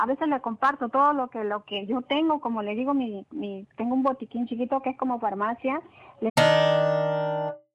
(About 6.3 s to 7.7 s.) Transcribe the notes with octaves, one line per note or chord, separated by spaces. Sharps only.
D#3 D4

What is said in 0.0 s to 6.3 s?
veces le comparto todo lo que lo que yo tengo, como le digo, mi, mi tengo un botiquín chiquito que es como farmacia, le